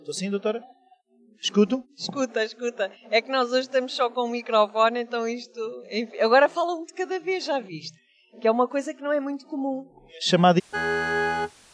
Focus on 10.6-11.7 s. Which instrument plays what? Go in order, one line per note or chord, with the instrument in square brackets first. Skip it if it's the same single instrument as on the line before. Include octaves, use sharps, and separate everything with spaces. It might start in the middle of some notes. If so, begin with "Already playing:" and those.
[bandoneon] E2 G#4 G#5 F#6